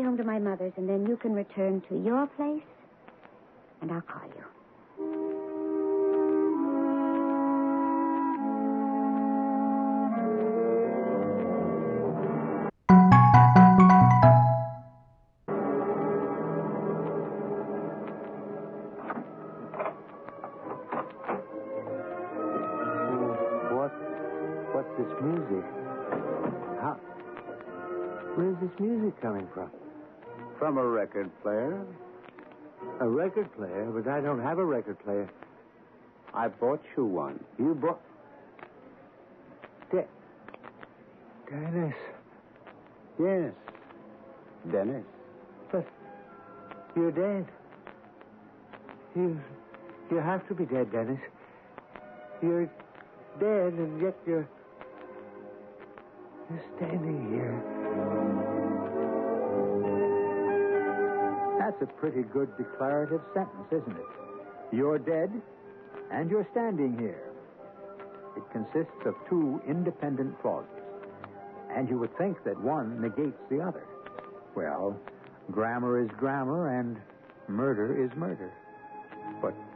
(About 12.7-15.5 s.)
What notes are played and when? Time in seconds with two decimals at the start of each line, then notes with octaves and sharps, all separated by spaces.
12.89 F#3 F#5 B5
13.11 B2 G#5 C#6
13.34 B2 F#5 B5
13.56 F#3 F#5 B5
13.78 F#3 C#6
13.90 F#5 B5
14.01 B2
14.11 B5
14.22 B2 E5 G#5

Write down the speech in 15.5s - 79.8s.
What? What's this music? How? Where's this music coming from? From a record player. A record player, but I don't have a record player. I bought you one. You bought. De- Dennis. Yes. Dennis. But you're dead. You. You have to be dead, Dennis. You're dead, and yet you're. You're standing here. That's a pretty good declarative sentence, isn't it? You're dead, and you're standing here. It consists of two independent clauses. And you would think that one negates the other. Well, grammar is grammar, and murder is murder. But